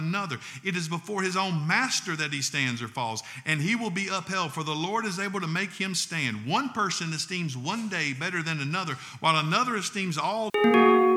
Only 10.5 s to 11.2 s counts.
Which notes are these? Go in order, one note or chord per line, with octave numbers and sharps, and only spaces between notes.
G#4
A#3
F#4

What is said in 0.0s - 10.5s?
another? It is before his own master that he stands or falls, and he will be upheld, for the Lord is able to make him stand. One person esteems one day better than another, while another esteems all